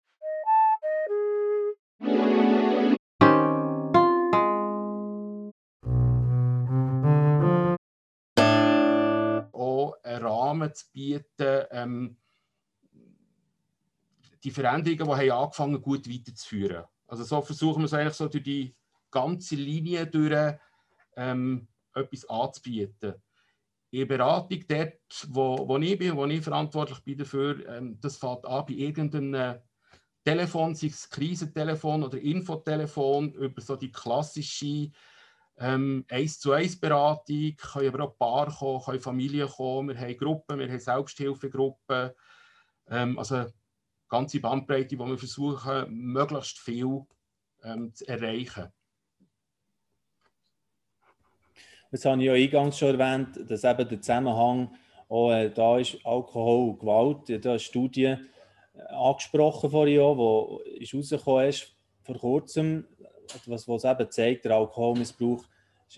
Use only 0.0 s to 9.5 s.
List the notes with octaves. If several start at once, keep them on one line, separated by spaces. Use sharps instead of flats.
D#5
A5
D#5
G#4
A3 B3 C#4 D4 F#4 G#4
D#3 C4 C#4 G4
F4
G#3
B1
B2
C3
D3
F3
A2 D4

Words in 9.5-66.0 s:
auch einen Rahmen zu bieten, ähm, die Veränderungen, die haben angefangen gut weiterzuführen. Also so versuchen wir es eigentlich so durch die ganze Linie durch ähm, etwas anzubieten. In Beratung dort, wo, wo ich bin, wo ich verantwortlich bin dafür, ähm, das fängt an bei irgendeinem Telefon, sei es Krisentelefon oder Infotelefon, über so die klassische ähm, 1 zu 1 Beratung, können aber auch Paar kommen, können Familien kommen, wir haben Gruppen, wir haben Selbsthilfegruppen, ähm, also eine ganze Bandbreite, wo wir versuchen, möglichst viel ähm, zu erreichen. Jetzt habe ich ja eingangs schon erwähnt, dass eben der Zusammenhang auch, äh, da ist Alkohol und Gewalt. Da ist Studie angesprochen vor Jahren, wo ist rausgekommen ist vor kurzem, was, was eben zeigt, der Alkoholmissbrauch ist